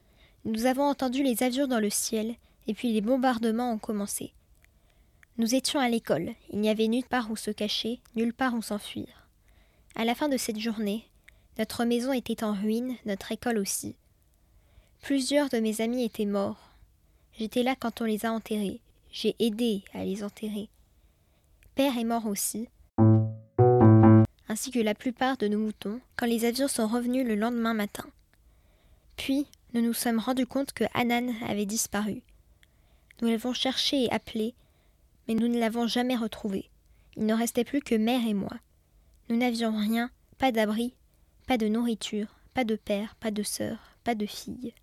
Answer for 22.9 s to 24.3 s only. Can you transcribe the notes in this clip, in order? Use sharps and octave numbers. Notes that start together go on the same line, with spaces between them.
A2
B2
A2
A2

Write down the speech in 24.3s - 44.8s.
ainsi que la plupart de nos moutons, quand les avions sont revenus le lendemain matin. Puis, nous nous sommes rendus compte que Hanan avait disparu. Nous l'avons cherché et appelé, mais nous ne l'avons jamais retrouvé. Il ne restait plus que mère et moi. Nous n'avions rien, pas d'abri, pas de nourriture, pas de père, pas de sœur, pas de fille.